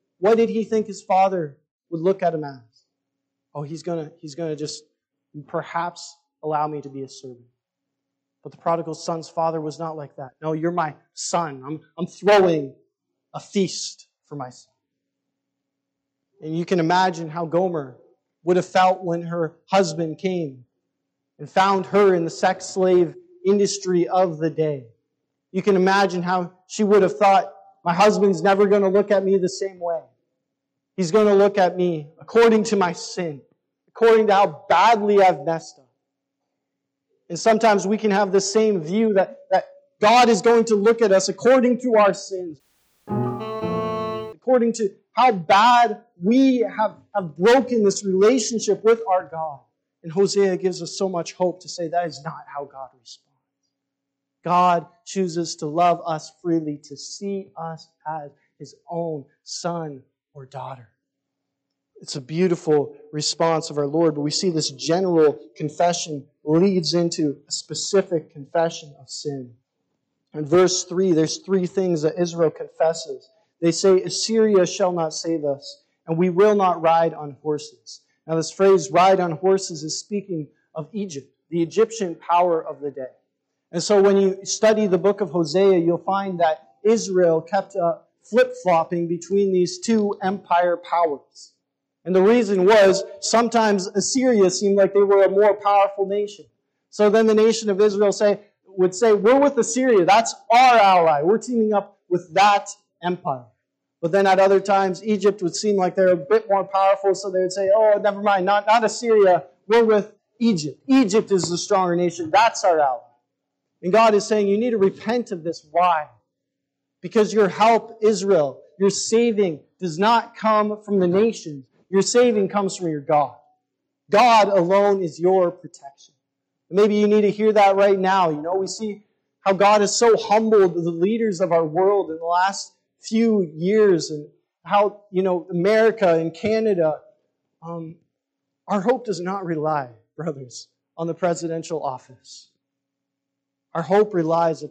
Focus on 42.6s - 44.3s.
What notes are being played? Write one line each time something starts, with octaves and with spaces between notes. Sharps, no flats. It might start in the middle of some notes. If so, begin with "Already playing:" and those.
B2 G#3 G#4
D6
A3
F2 A#2 A3